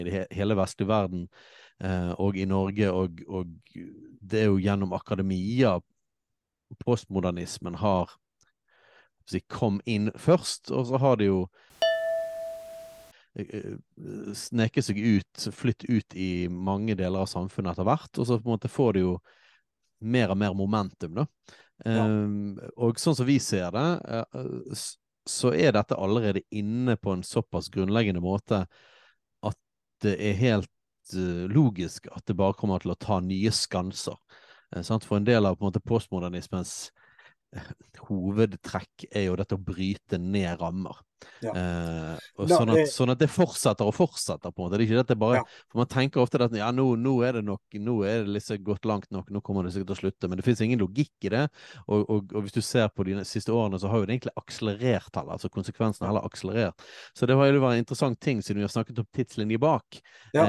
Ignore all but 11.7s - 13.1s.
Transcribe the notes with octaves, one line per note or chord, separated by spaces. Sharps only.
E5